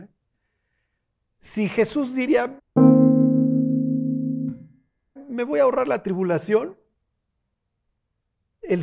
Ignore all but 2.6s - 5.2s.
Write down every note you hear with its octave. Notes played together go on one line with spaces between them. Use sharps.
D#3 A#3 C4